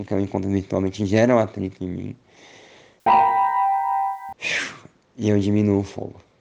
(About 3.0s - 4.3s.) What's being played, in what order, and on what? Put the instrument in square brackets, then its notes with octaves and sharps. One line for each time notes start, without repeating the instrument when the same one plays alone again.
[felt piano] G5 A#5 B5